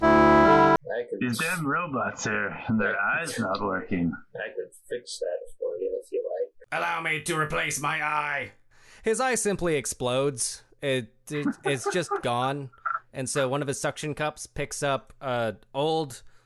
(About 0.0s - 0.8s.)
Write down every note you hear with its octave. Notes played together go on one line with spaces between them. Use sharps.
D2 E4
D3 G3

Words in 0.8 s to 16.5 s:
I could, These damn robots here, and their eyes not working. I could fix that for you if you like. Allow me to replace my eye. His eye simply explodes. It, it it's just gone, and so one of his suction cups picks up a old